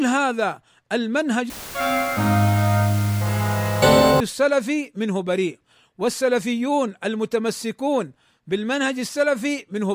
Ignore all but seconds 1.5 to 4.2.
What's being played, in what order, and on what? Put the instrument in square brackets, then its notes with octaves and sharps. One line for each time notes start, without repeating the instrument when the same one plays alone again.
[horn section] C4 C#5 F5
[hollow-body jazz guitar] G#2 [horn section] D#4 F5
[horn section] E3 F3 G#3
[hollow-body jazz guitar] D2 G4 A4 [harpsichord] C4 D4 F#5